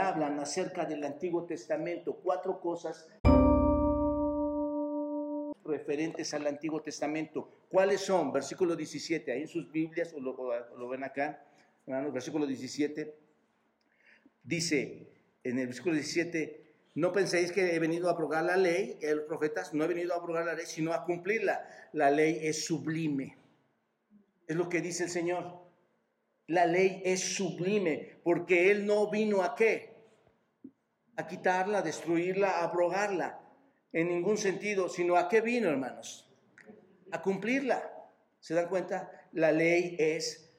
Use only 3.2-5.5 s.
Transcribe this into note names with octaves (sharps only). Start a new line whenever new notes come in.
A1 D2 C4 D4 D5 A#5